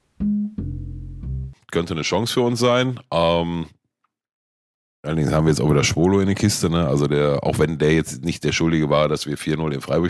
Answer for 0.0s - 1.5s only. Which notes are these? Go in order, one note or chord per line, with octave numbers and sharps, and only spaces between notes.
G#3
F1 D4
C2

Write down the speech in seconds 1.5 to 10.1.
könnte eine Chance für uns sein. Ähm, Allerdings haben wir jetzt auch wieder Schwolo in der Kiste, ne? Also der, auch wenn der jetzt nicht der Schuldige war, dass wir 4-0 in Freiburg